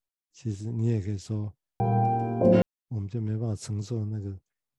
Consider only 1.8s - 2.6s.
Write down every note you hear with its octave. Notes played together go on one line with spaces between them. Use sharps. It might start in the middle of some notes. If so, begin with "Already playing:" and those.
Already playing: A#2 G3 G5
A2 F#3 A#3 C5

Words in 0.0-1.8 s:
其实你也可以说，